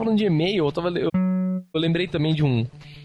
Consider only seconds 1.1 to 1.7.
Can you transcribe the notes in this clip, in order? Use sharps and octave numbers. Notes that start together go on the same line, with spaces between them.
F#3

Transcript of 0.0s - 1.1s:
falando de e-mail, eu, tava, eu